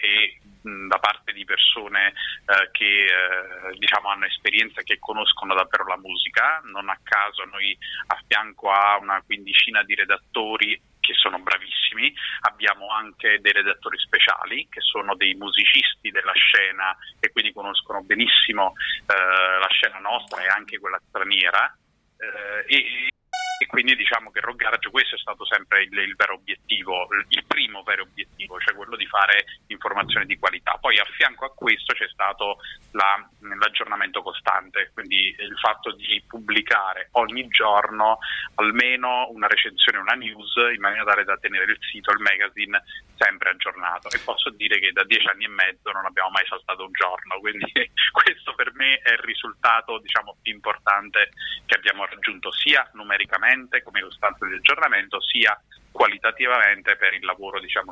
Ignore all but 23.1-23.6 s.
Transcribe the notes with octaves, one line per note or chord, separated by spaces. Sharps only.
F#5